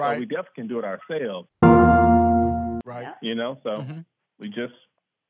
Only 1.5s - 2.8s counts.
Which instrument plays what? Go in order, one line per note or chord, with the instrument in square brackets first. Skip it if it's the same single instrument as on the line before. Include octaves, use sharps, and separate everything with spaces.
[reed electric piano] E2 A#3 F4 F5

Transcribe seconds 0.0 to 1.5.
Right. so we definitely can do it ourselves.